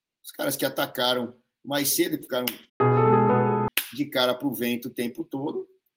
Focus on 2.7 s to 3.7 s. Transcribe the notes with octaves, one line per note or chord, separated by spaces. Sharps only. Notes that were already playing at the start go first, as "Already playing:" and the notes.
B2 G#4
A4
G#3
G#4
B2 B3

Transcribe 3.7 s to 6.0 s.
de cara para o vento o tempo todo,